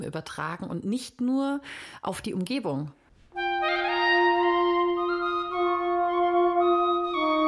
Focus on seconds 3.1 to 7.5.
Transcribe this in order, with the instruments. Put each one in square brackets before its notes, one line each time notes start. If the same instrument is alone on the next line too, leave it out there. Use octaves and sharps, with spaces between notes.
[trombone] F4 [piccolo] G5
[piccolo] D#5
F5
G5
G#5
A#5
A#5
C6
D#6
F6
D#6
[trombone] F4 [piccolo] C#6
[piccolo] C6
C#6
C6
C#6
D#6
D#6
[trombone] D#4 [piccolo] C#6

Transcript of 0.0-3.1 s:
übertragen und nicht nur auf die Umgebung.